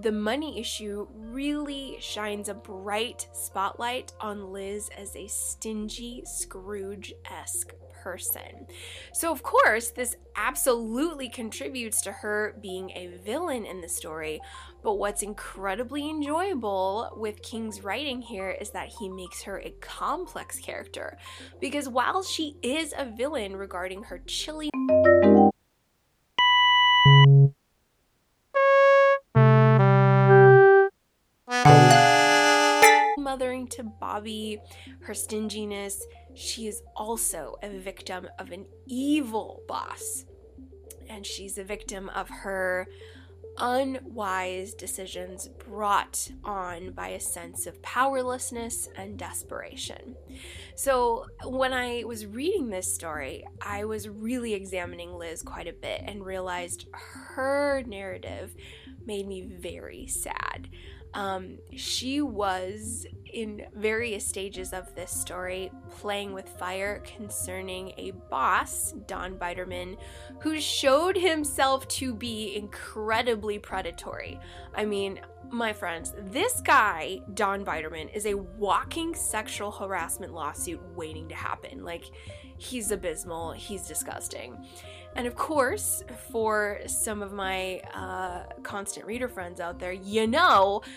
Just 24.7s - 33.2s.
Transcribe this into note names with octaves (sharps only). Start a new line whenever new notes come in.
C4
F#2 D#5
F4 D5 E6 A#6
G#3 C4 C#4 D#4 G4 A#4
F#5 G5
B5
C#3
C#5
C3 A3
G3
G4
B3
B2 D3 D4 G#4 F#5
F5 F#6
A4 G#5 A6 B6 C7 D7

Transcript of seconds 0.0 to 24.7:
the money issue really shines a bright spotlight on Liz as a stingy Scrooge esque person. So, of course, this absolutely contributes to her being a villain in the story. But what's incredibly enjoyable with King's writing here is that he makes her a complex character. Because while she is a villain regarding her chilly